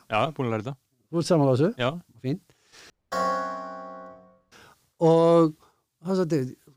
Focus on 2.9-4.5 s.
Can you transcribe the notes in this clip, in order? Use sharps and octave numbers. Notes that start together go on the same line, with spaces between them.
F#2 C4 F#4 C#5 F5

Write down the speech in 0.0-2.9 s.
Já, búin að læra þetta. Þú ert sammála þessu, Já, fínt.